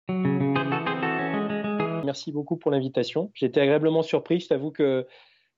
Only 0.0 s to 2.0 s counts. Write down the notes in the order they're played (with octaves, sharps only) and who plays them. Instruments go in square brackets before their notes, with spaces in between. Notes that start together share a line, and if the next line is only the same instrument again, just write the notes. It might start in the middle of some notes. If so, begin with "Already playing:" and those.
[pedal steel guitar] F#3
C#3
C#3
E3 G#4 C5
E3 F#4 A4
C4 G#4 C5
E3 F#4 A4
C#4
G#3
G#3
G#3
E3 G#4